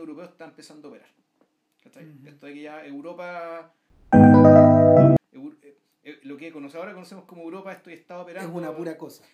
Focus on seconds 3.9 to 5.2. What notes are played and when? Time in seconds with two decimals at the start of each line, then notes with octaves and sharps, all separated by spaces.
4.13 G#2 D#3 G#3 B3 D#4 G5
4.23 G5
4.34 B4
4.44 D#5
4.55 E5
4.97 C#3 G3 B3 E4 E5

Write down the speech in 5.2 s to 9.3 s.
Eur- eh, lo que conoce- ahora conocemos como Europa, esto ya está operando Es una pura cosa.